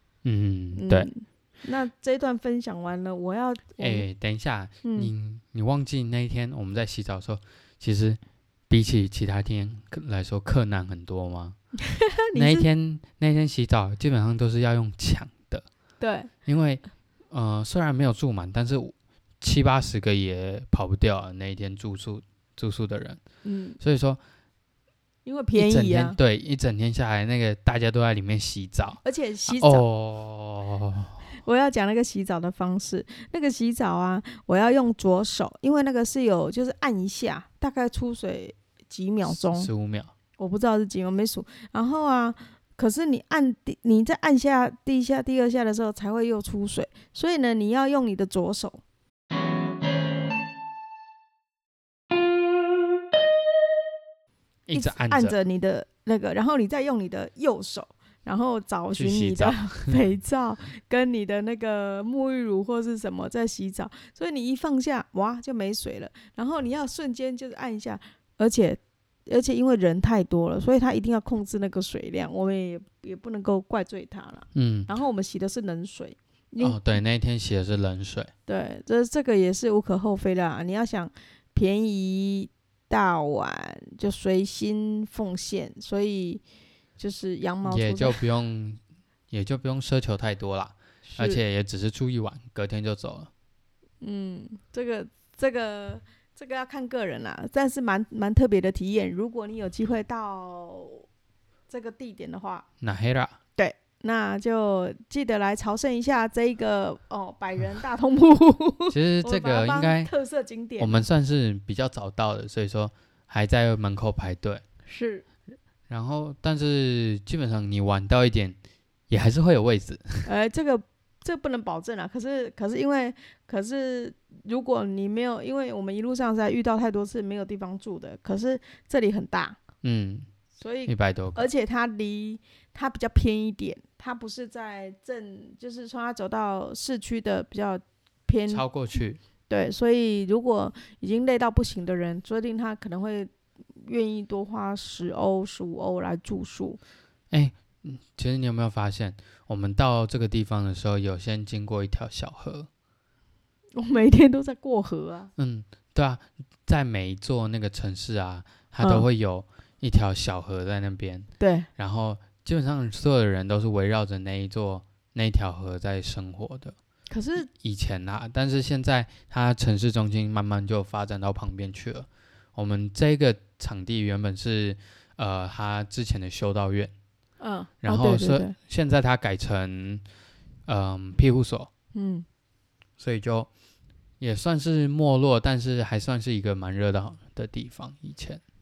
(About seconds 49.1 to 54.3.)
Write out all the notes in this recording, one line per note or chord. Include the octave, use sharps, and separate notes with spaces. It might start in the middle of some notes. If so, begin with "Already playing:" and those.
E3 F#3 G#3 B3 C#4
D#3 A3 C4 C#4 C#5
A5
F4
D#5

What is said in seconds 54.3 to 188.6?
一直按着你的那个，然后你再用你的右手。然后找寻你的肥皂跟你的那个沐浴乳或是什么在洗澡，所以你一放下，哇就没水了。然后你要瞬间就是按一下，而且而且因为人太多了，所以他一定要控制那个水量，我们也也不能够怪罪他了。嗯，然后我们洗的是冷水，哦，对，那一天洗的是冷水，对，这这个也是无可厚非的啊。你要想便宜大碗就随心奉献，所以就是羊毛也就不用也就不用奢求太多啦，而且也只是住一晚，隔天就走了。嗯，这个这个这个要看个人啦，但是蛮蛮特别的体验。如果你有机会到这个地点的话，那黑啦，那就记得来朝圣一下这一个哦百人大通铺。其实这个应该特色景点我们算是比较早到的，所以说还在门口排队。是然后，但是基本上你晚到一点，也还是会有位置。呃，这个这不能保证啊。可是可是因为可是如果你没有，因为我们一路上实在遇到太多次没有地方住的，可是这里很大，嗯，所以一百多个，而且它离它比较偏一点，它不是在正，就是说它走到市区的比较偏，超过去。对，所以如果已经累到不行的人，说不定他可能会愿意多花十欧、十五欧来住宿。其实你有没有发现，我们到这个地方的时候，有先经过一条小河。我每天都在过河啊，嗯，对啊，在每一座那个城市啊，它嗯都会有一条小河在那边，对，然后基本上所有的人都是围绕着那一座那一条河在生活的。可是以前啊，但是现在它城市中心慢慢就发展到旁边去了。我们这个场地原本是呃，他之前的修道院，嗯，然哦后是现在他改成嗯、庇护所，嗯，所以就也算是没落，但是还算是一个蛮热闹的地方。以前，